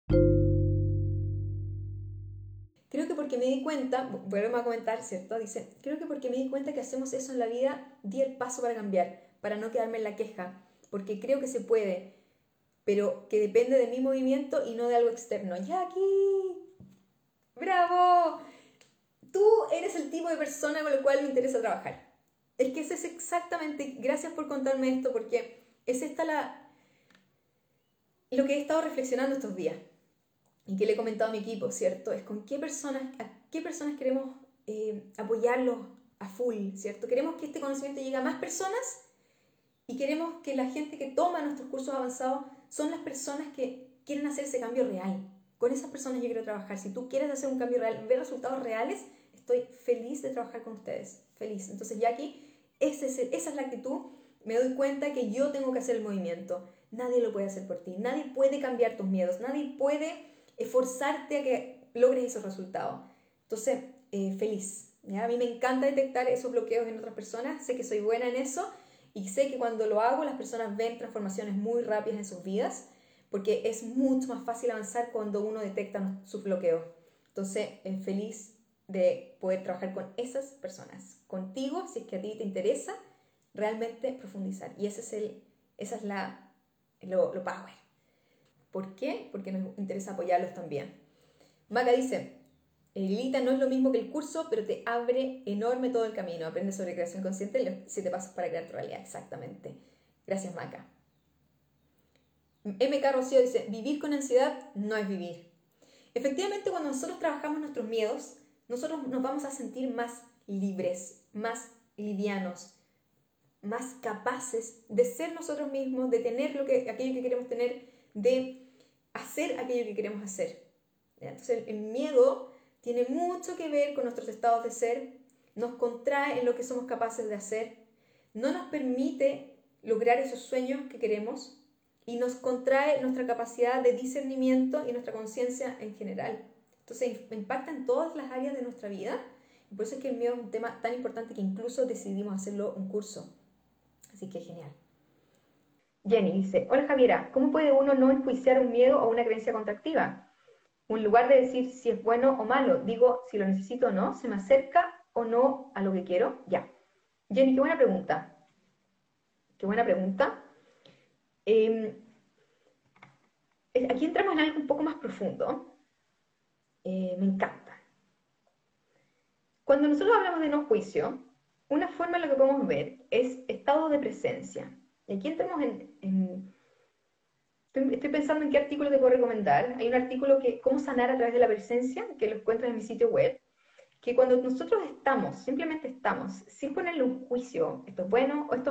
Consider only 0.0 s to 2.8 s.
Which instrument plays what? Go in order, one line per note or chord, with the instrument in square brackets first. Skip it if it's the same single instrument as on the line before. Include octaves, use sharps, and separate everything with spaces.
[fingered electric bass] G1 [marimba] D#4 F4 C5